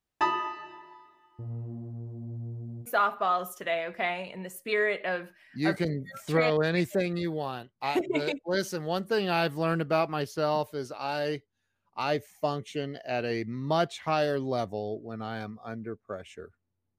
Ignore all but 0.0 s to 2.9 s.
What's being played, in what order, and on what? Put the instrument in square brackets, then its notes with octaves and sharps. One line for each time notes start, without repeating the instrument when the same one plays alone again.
[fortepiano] A5 B5 D#6
[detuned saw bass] A#2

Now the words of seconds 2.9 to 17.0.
softballs today, okay? In the spirit of, You of can throw anything you want. I, listen, one thing I've learned about myself is I I function at a much higher level when I am under pressure.